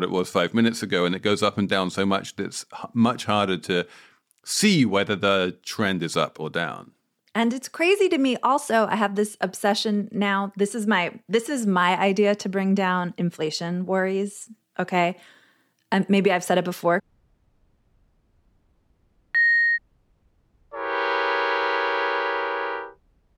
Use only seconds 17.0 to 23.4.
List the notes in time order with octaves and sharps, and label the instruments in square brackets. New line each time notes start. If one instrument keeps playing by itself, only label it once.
[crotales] A#6
[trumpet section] E4 G4 G#4 A#4 B4 C#5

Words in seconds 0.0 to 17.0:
it was five minutes ago. And it goes up and down so much that it's much harder to see whether the trend is up or down. And it's crazy to me also I have this obsession now. This is my this is my idea to bring down inflation worries, okay? And maybe I've said it before